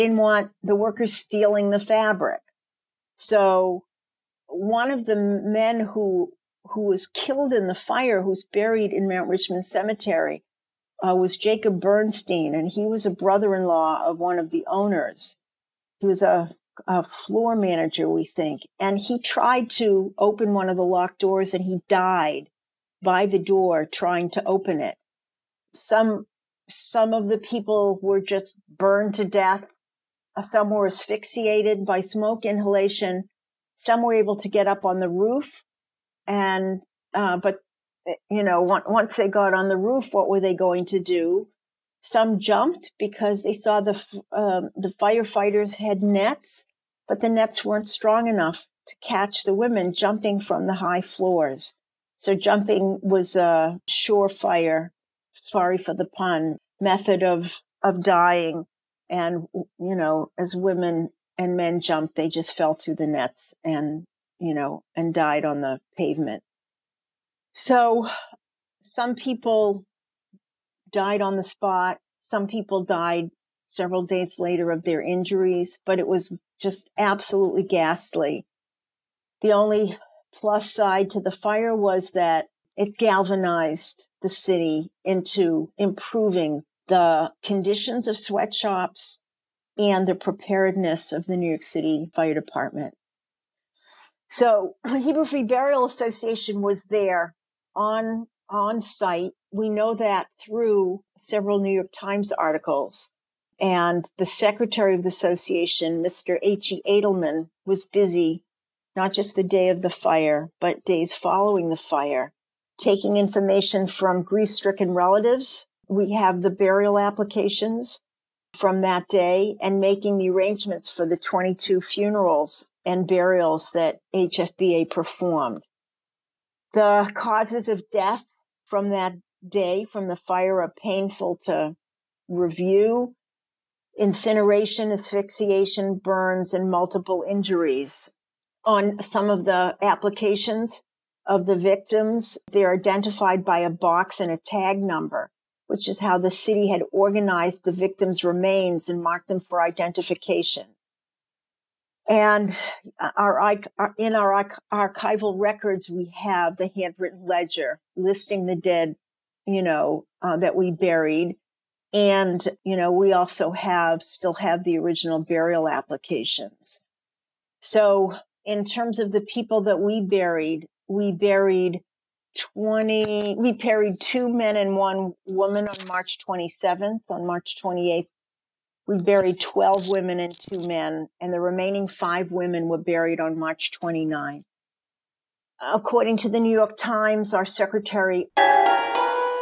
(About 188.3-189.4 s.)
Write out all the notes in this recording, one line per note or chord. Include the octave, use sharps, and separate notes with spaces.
C#3 G4 G#5
A#4
B4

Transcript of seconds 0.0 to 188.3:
didn't want the workers stealing the fabric. So one of the men who who was killed in the fire, who's buried in Mount Richmond Cemetery, uh, was Jacob Bernstein, and he was a brother-in-law of one of the owners. He was a, a floor manager, we think, and he tried to open one of the locked doors, and he died by the door trying to open it. Some some of the people were just burned to death some were asphyxiated by smoke inhalation. Some were able to get up on the roof. And, uh, but, you know, once they got on the roof, what were they going to do? Some jumped because they saw the, um, the firefighters had nets, but the nets weren't strong enough to catch the women jumping from the high floors. So jumping was a surefire, sorry for the pun, method of, of dying. And, you know, as women and men jumped, they just fell through the nets and, you know, and died on the pavement. So some people died on the spot. Some people died several days later of their injuries, but it was just absolutely ghastly. The only plus side to the fire was that it galvanized the city into improving the conditions of sweatshops and the preparedness of the New York City Fire Department. So Hebrew Free Burial Association was there on, on site. We know that through several New York Times articles. And the secretary of the association, Mr. H.E. Edelman, was busy not just the day of the fire, but days following the fire, taking information from grief stricken relatives we have the burial applications from that day and making the arrangements for the 22 funerals and burials that HFBA performed. The causes of death from that day, from the fire, are painful to review. Incineration, asphyxiation, burns, and multiple injuries. On some of the applications of the victims, they're identified by a box and a tag number which is how the city had organized the victims' remains and marked them for identification. And our, in our archival records, we have the handwritten ledger listing the dead, you know, uh, that we buried. And, you know, we also have, still have the original burial applications. So in terms of the people that we buried, we buried 20, we buried two men and one woman on March 27th. On March 28th, we buried 12 women and two men, and the remaining five women were buried on March 29th. According to the New York Times, our secretary